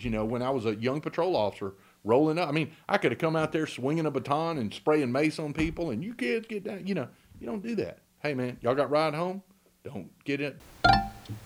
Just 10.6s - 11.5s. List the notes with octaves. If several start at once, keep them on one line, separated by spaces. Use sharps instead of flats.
F5 G5 A5